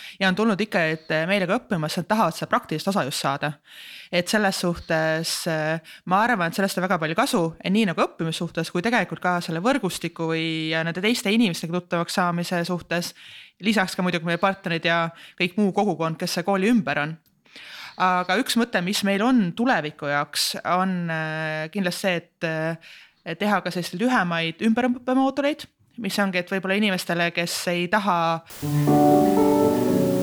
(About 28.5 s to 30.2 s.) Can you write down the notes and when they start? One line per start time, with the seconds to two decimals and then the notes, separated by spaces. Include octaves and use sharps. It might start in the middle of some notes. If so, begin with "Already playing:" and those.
28.62 D3
28.87 A3 D4 F#4
29.11 G3
29.37 D4 A4
29.61 B2
29.86 F#3 C#4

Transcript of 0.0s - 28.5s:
ja on tulnud ikka, et meile ka õppima, sest nad tahavad seda praktilist osa just saada. et selles suhtes ma arvan, et sellest on väga palju kasu, nii nagu õppimise suhtes, kui tegelikult ka selle võrgustiku või nende teiste inimestega tuttavaks saamise suhtes. lisaks ka muidugi meie partnerid ja kõik muu kogukond, kes kooli ümber on aga üks mõte, mis meil on tuleviku jaoks, on äh, kindlasti see, et äh, teha ka selliseid lühemaid ümberõppemooduleid mis ongi, et võib-olla inimestele, kes ei taha